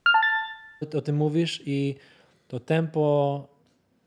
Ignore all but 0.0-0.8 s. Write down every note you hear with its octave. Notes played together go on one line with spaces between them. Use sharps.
F6
A5
A6